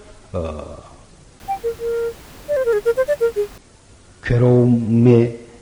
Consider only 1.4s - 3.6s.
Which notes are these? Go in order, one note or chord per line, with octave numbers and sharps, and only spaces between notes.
G5
A#4
A#4
D5
C5
A#4
G#4
A#4
C5
D5
A#4
G#4